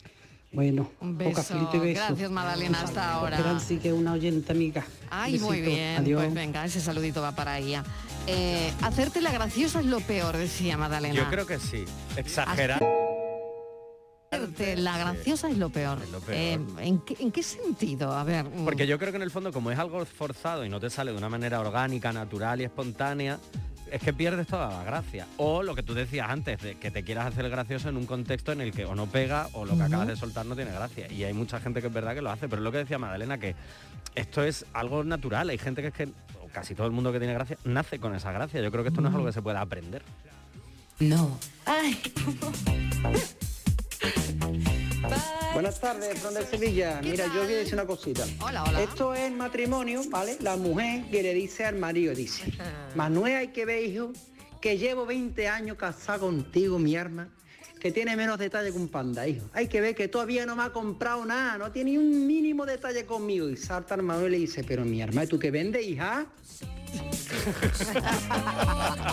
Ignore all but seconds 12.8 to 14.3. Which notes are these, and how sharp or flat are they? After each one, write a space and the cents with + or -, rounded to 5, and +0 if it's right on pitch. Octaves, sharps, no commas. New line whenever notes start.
A#4 +0 E5 +0 G#5 +0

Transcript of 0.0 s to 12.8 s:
Bueno, Un poca beso. Gracias, Magdalena, hasta ahora. Esperan sí que una oyente amiga. Ay, muy bien. Adiós. Pues venga, ese saludito va para ella. Eh, hacerte la graciosa es lo peor, decía Magdalena. Yo creo que sí. Exagerar.